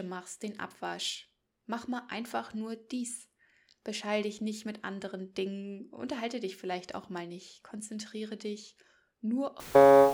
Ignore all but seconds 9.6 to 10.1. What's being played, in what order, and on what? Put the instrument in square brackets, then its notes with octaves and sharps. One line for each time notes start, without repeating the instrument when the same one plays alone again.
[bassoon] C#3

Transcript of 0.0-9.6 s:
machst, den Abwasch, mach mal einfach nur dies. Beschall dich nicht mit anderen Dingen, unterhalte dich vielleicht auch mal nicht, konzentriere dich nur